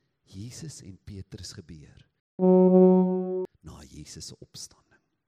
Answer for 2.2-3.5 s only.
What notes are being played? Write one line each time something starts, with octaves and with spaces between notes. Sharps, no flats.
F#3
F#3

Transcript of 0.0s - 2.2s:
Jesus en Petrus gebeur